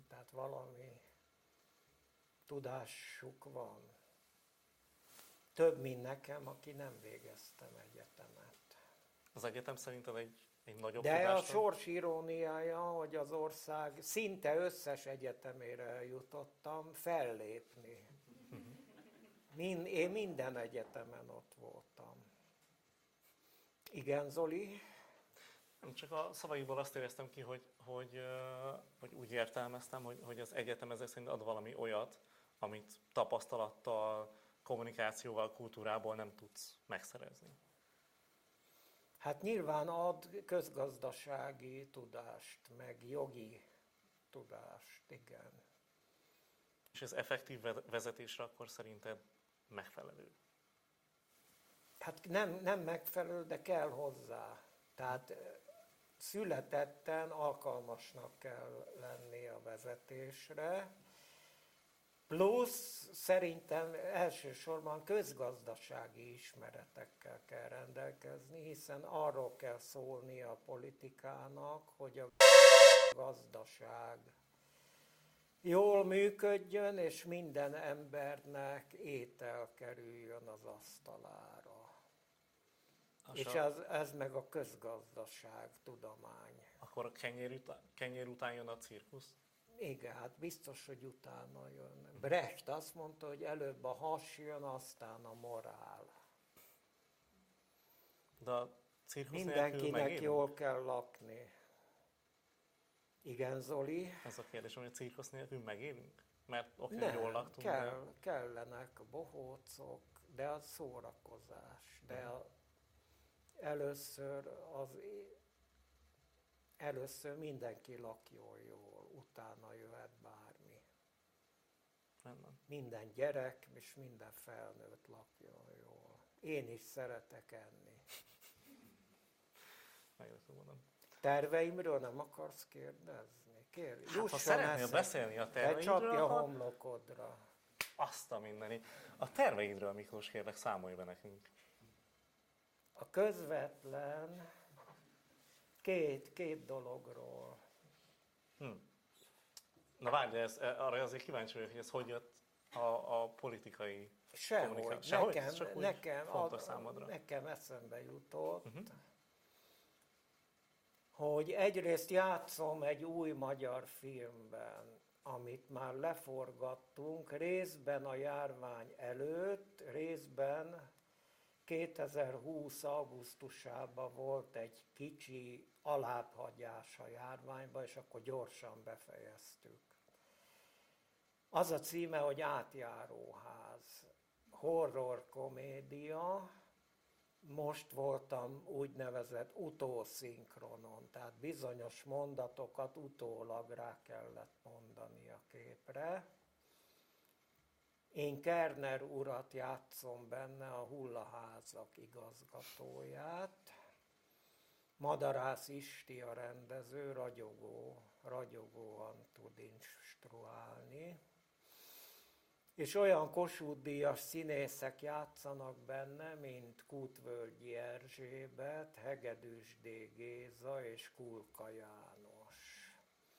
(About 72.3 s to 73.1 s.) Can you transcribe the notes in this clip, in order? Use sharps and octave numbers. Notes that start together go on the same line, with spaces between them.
C5 C#5 E5 A#5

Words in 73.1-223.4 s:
gazdaság jól működjön, és minden embernek étel kerüljön az asztalára. A és ez, ez meg a közgazdaság tudomány. Akkor a kenyér után, kenyér után jön a cirkusz? Igen, hát biztos, hogy utána jön. Brecht azt mondta, hogy előbb a has jön, aztán a morál. De a cirkusz Mindenkinek jól kell lakni. Igen, Zoli? Ez a kérdés, hogy a cirkusz nélkül megélünk? Mert oké, okay, jól laktunk. Kell, de... kellenek a bohócok, de a szórakozás, de a, először az először mindenki lakjon jól, utána jöhet bármi. Nem. Minden gyerek és minden felnőtt lakjon jól. Én is szeretek enni. mondom. Terveimről nem akarsz kérdezni? Kér, hát, ha szeretnél eszem, beszélni a terveidről, csapja a homlokodra. Azt a mindeni. A terveidről, Miklós, kérlek, számolj be nekünk. A közvetlen két, két dologról. Hm. Na várj, ez, arra azért kíváncsi vagyok, hogy ez hogy jött a, a politikai Sehogy. Sehogy? Nekem, Csak nekem, a, számodra. nekem eszembe jutott, uh-huh. hogy egyrészt játszom egy új magyar filmben, amit már leforgattunk, részben a járvány előtt, részben 2020. augusztusában volt egy kicsi alábbhagyás a járványba, és akkor gyorsan befejeztük. Az a címe, hogy Átjáróház. Horror komédia. Most voltam úgynevezett utószinkronon, tehát bizonyos mondatokat utólag rá kellett mondani a képre én Kerner urat játszom benne, a hullaházak igazgatóját. Madarász Isti a rendező, ragyogó, ragyogóan tud instruálni. És olyan Kossuth színészek játszanak benne, mint Kútvölgyi Erzsébet, Hegedűs D. Géza és Kulka János.